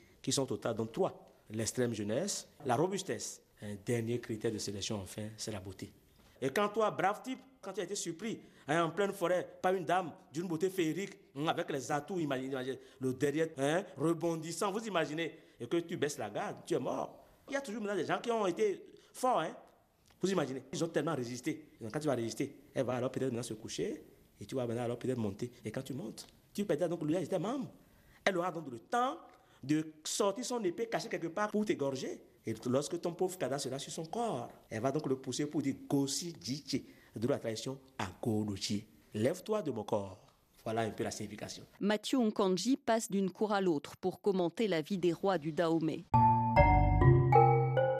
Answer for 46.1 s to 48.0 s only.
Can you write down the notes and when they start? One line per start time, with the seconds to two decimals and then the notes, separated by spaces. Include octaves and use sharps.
46.14 A#2 A5
46.56 G1 D#2 D3 D5 F#5 A#5
47.01 C3 C#4 F4
47.32 A#4 G5 G#5
47.77 C5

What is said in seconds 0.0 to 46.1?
qui sont total dans trois. L'extrême jeunesse, la robustesse. Un dernier critère de sélection, enfin, c'est la beauté. Et quand toi, brave type, quand tu as été surpris hein, en pleine forêt par une dame d'une beauté féerique, avec les atouts, imaginez, le derrière hein, rebondissant, vous imaginez, et que tu baisses la garde, tu es mort. Il y a toujours des gens qui ont été forts, hein. Vous imaginez, ils ont tellement résisté. quand tu vas résister, elle va alors peut-être se coucher, et tu vas maintenant alors peut-être monter. Et quand tu montes, tu perdras donc lui, était membre. Elle aura donc le temps de sortir son épée cachée quelque part pour t'égorger. Et lorsque ton pauvre cadavre sera sur son corps, elle va donc le pousser pour dire Gossi Djiché, de la tradition à Lève-toi de mon corps. Voilà un peu la signification. Mathieu Nkanji passe d'une cour à l'autre pour commenter la vie des rois du Dahomey.